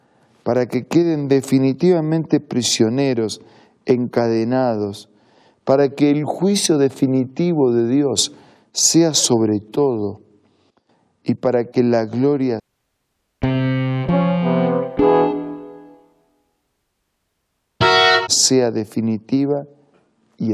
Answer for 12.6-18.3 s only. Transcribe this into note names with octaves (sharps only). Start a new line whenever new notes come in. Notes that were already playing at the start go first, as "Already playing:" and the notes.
C3
F3 C#4 C#5
C3 B3
B2 E3 D4 G#4
F#4 A#4 E5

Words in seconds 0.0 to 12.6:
para que queden definitivamente prisioneros, encadenados, para que el juicio definitivo de Dios sea sobre todo y para que la gloria